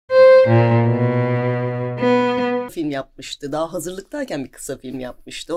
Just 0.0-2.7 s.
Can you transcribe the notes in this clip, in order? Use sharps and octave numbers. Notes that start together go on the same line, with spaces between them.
C5
A#2
B2
B3